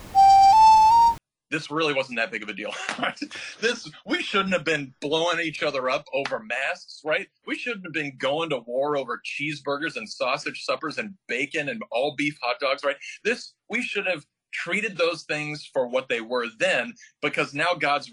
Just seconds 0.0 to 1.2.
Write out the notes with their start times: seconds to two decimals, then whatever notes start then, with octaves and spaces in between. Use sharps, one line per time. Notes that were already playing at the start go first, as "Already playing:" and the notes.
0.15 G5
0.53 A5
0.91 A#5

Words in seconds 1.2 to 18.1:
this really wasn't that big of a deal. This we shouldn't have been blowing each other up over masks, right? We shouldn't have been going to war over cheeseburgers and sausage suppers and bacon and all beef hot dogs, right? This we should have treated those things for what they were then because now God's